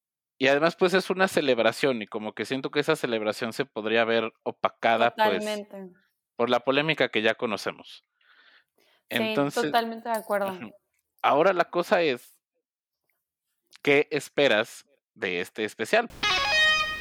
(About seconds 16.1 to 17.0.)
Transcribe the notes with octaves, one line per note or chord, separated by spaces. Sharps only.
G#4
F#4
C#5
G#5
D#5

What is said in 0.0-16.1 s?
Y además, pues es una celebración y como que siento que esa celebración se podría ver opacada pues por la polémica que ya conocemos. Sí, Entonces, totalmente de acuerdo. Ahora la cosa es, ¿qué esperas de este especial?